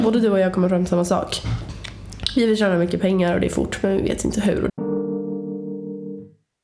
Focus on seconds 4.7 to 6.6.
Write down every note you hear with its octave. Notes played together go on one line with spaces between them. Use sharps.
D#3 G3 A#3 D4 A4 A#4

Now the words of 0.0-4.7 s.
Både du och jag kommer fram till samma sak. Vi vill tjäna mycket pengar och det är fort men vi vet inte hur och